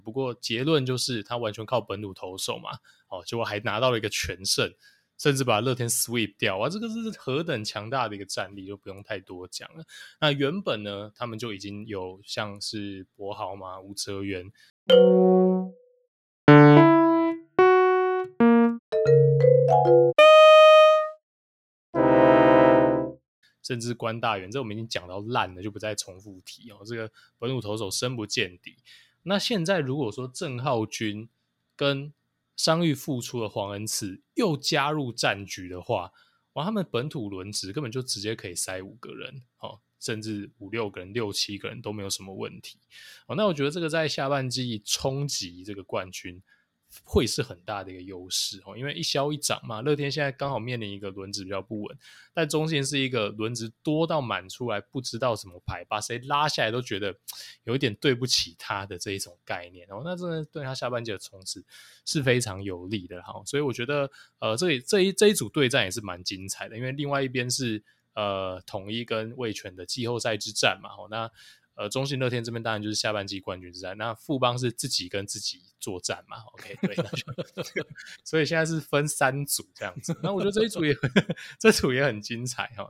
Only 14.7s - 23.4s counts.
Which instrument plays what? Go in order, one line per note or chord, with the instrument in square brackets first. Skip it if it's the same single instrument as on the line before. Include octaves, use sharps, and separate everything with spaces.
[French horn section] F#3 [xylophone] B4 C5
[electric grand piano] D3
E4
F#4
A#3
[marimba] A4 D#5
C#3 A#4
B4 C5
E5 F#5 G#5
F4 B4
[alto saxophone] D#5
[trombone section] D2 C3 D#4 E4 B4 C5